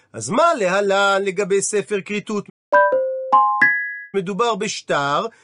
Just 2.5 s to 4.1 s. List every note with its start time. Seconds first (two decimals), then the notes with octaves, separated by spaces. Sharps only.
2.72 D5 B5 G6
2.92 C5
3.32 G#5 C6
3.62 G#6 A6 B6